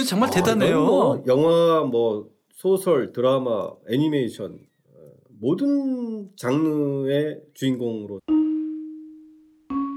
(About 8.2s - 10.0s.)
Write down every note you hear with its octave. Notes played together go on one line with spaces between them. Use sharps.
D#4
C#4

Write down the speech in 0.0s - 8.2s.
정말 아, 대단해요. 뭐 영화, 뭐 소설, 드라마, 애니메이션 어, 모든 장르의 주인공으로